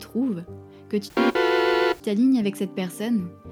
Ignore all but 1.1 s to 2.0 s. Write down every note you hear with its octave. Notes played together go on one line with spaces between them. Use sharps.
A#3 B3 C#4 F4 G4
F4 F#4 A4 B4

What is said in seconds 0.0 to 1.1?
trouves, que tu